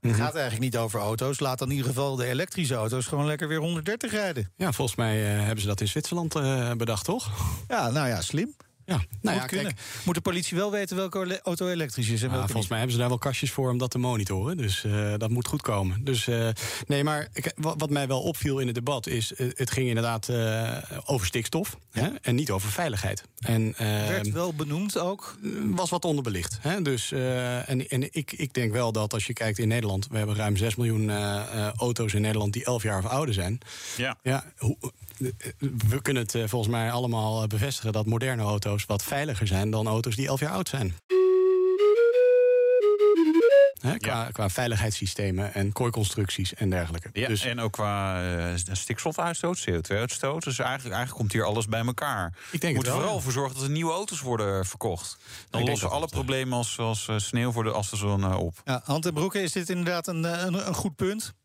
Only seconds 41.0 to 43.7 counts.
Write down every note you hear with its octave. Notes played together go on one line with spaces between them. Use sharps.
F#4
G#4
A#4
B4
G#4
G#4
E4
D#4
E4
A#4
C#5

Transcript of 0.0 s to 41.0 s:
Het mhm. gaat eigenlijk niet over auto's. Laat dan in ieder geval de elektrische auto's gewoon lekker weer 130 rijden. Ja, volgens mij hebben ze dat in Zwitserland bedacht, toch? Ja, nou ja, slim. Ja, nou ja, kijk, Moet de politie wel weten welke auto elektrisch is? En nou, volgens mij hebben ze daar wel kastjes voor om dat te monitoren. Dus uh, dat moet goed komen. Dus uh, nee, maar ik, wat, mij wel opviel in het debat is... Uh, het ging inderdaad over stikstof ja. hè, en niet over veiligheid. En, Werd wel benoemd ook? Was wat onderbelicht. Hè? Dus, en en ik, ik denk wel dat als je kijkt in Nederland... we hebben ruim 6 miljoen auto's in Nederland die 11 jaar of ouder zijn. Ja. ja hoe, we kunnen het volgens mij allemaal bevestigen... dat moderne auto's wat veiliger zijn dan auto's die elf jaar oud zijn.